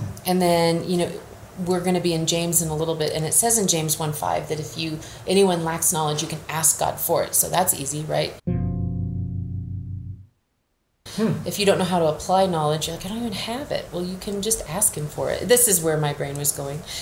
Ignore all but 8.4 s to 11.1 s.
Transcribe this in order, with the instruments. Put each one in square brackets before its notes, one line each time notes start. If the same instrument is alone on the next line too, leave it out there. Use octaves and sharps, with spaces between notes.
[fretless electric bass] G1 F#2 B2 F3